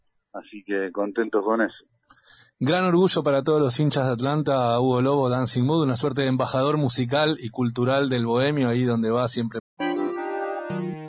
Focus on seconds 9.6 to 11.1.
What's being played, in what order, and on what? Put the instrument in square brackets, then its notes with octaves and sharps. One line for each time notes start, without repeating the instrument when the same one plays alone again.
[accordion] F3 G5 B5 [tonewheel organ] D4 [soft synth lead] F4 [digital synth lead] C#5
[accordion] E3 G3 C4 [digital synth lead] G4
[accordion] D4 D#4 [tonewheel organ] G5
[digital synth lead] D#3 [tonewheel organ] F#3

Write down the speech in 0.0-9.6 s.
así que contento con eso. Gran orgullo para todos los hinchas de Atlanta, Hugo Lobo, Dancing Mood, una suerte de embajador musical y cultural del bohemio, ahí donde va siempre